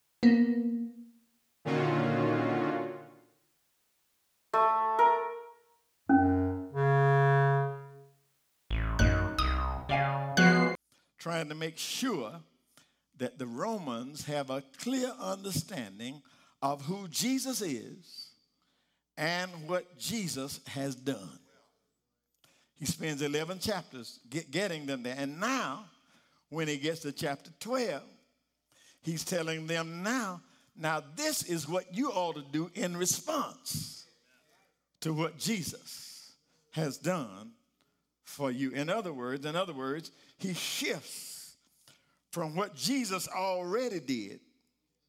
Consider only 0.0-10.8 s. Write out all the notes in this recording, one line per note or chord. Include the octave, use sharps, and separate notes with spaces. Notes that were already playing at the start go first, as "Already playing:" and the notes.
A#3 B3
A#2 D3 D#3 C#4 F4 F#4
A3
A#4
F#2 C#4
C#3
A1
A1 F#2 D#4 F#6
C2 D#6
C#3 D5 F5 G#5
F3 G#3 B3 F#4 C#5 F#6 C7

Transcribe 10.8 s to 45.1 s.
trying to make sure that the Romans have a clear understanding of who Jesus is and what Jesus has done. He spends 11 chapters get, getting them there. And now, when he gets to chapter 12, he's telling them now, now this is what you ought to do in response to what Jesus has done for you. In other words, in other words, he shifts from what Jesus already did